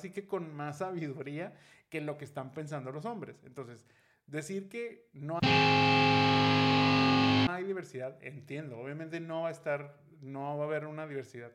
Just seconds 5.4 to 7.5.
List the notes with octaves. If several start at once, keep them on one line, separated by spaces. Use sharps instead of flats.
C4 G#4